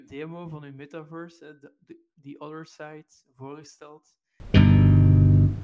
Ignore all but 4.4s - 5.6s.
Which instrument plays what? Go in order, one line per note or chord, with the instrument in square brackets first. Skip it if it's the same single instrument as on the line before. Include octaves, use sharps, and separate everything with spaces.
[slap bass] G1 G2 B2 D#3